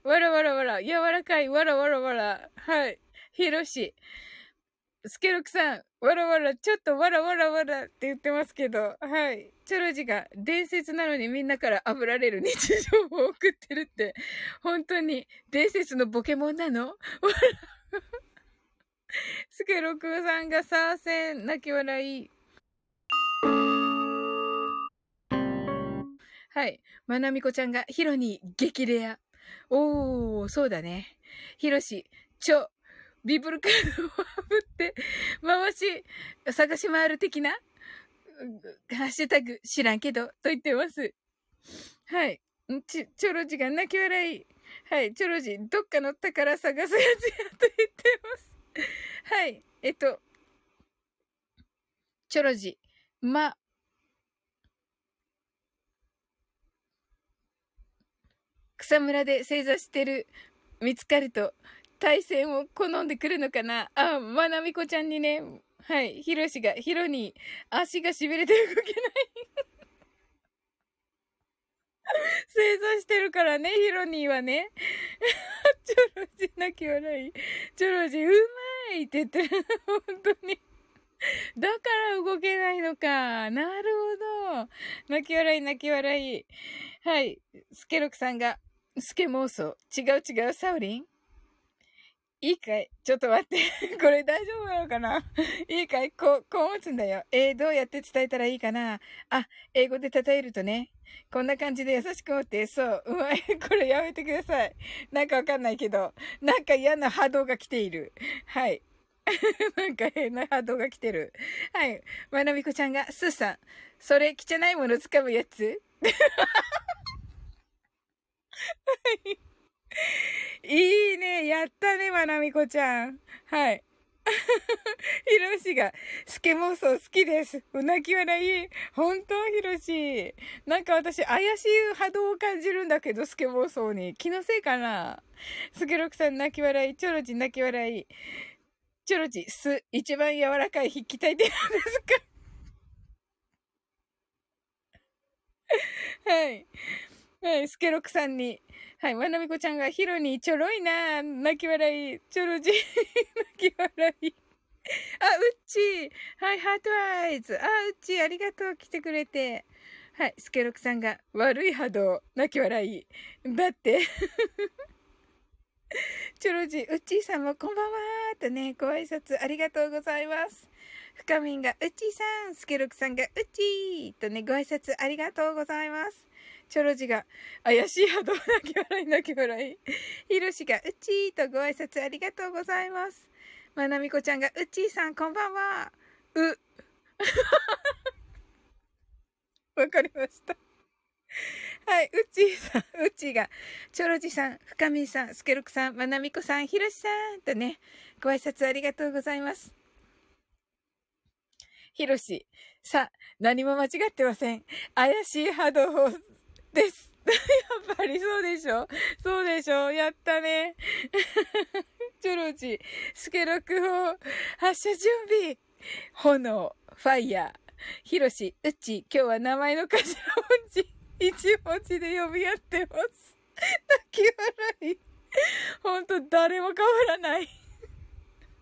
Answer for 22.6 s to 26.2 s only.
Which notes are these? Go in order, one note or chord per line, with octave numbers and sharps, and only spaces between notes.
D#6 F7
A3 C#4 D6 D#6
C#2 A#2 G3 C4
C#4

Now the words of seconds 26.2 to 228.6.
はい。まなみこちゃんがヒロに激レア。おー、そうだね。ひろし、ちょ、ビブルカードを振って、回し、探し回る的な？ハッシュタグ、知らんけど、と言ってます。はい。ち、チョロジが泣き笑い。はい。チョロジ、どっかの宝探すやつやと言ってます。はい。えっと、チョロジ、ま、草むらで正座してる、見つかると、対戦を好んでくるのかなあ、まなみこちゃんにね、はい、ひろしが、ひろに、足が痺れて動けない正座してるからね、ヒロニーはね。チョロジ泣き笑い。チョロジ、うまいって言ってる。本当に。だから動けないのか。なるほど。泣き笑い、泣き笑い。はい。スケロクさんが、スケ妄想。違う違う、サウリンいいかい？ちょっと待って。これ大丈夫なのかな？いいかい？こう、こう持つんだよ。えー、どうやって伝えたらいいかな？あ、英語で称えるとね。こんな感じで優しく持って、そう、うまい。これやめてください。なんかわかんないけど、なんか嫌な波動が来ている。はい。なんか変な波動が来てる。はい。まなみこちゃんが、スーさん、それ汚いもの掴むやつ？はいいいね。やったね、まなみこちゃん。はい。ひろしが、スケ妄想好きです。うなき笑い。本当ひろし。なんか私、怪しい波動を感じるんだけど、スケ妄想に。気のせいかなスケロクさん泣き笑い。チョロジ泣き笑い。チョロジ、す、一番柔らかい筆記体って何ですか？はい。はい、スケロクさんに。はい、まなみこちゃんがヒロにちょろいな泣き笑い。ちょろじ、泣き笑い。あ、うっちー。はい、ハートアイズ。あ、うっちー、ありがとう。来てくれて。はい、スケロクさんが悪い波動。泣き笑い。だって。チョロジ、うっちーさんもこんばんはーとね、ご挨拶ありがとうございます。深みんが、うっちーさん、スケロクさんが、うっちーとね、ご挨拶ありがとうございます。チョロジが、怪しい波動、泣き笑い、泣き笑い。ヒロシが、うちーとご挨拶ありがとうございます。まなみこちゃんが、うちーさん、こんばんは。う。わかりました。はい、うちーさん、うちーが、チョロジさん、深みさん、スケルクさん、まなみこさん、ひろしさん、とね、ご挨拶ありがとうございます。ひろし、さ、何も間違ってません。怪しい波動をです。やっぱりそうでしょ？そうでしょ？やったね。チョロジ、スケロク砲、発射準備。炎、ファイヤー。ヒロシ、ウッチ、今日は名前の頭文字、一文字で呼び合ってます。泣き笑い。ほんと誰も変わらない。